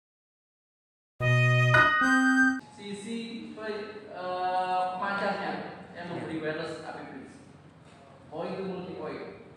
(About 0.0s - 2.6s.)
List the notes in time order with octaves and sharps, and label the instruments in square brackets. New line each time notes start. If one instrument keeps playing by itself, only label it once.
[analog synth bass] B2 [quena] D#5
[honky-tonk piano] D#6 F#6 A#6
[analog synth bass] C4 [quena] G6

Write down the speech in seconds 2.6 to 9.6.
sisi play- eh, pemancarnya yang memberi wireless AP bridge. Point itu multi point.